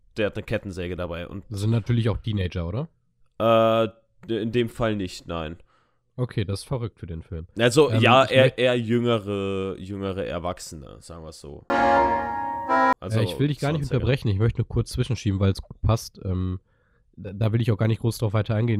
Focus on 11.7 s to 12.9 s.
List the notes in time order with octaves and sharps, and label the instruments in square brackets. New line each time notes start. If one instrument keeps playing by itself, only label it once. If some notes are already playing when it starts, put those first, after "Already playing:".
Already playing: [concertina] A#3 C#4 F4 [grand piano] C#5
[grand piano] G#5
A#5
[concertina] C4 E4 A#4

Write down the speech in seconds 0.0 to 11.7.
der hat eine Kettensäge dabei. Und das sind natürlich auch Teenager, oder? Äh, in dem Fall nicht, nein. Okay, das ist verrückt für den Film. Also, ähm, ja, eher, eher jüngere, jüngere Erwachsene, sagen wir es so.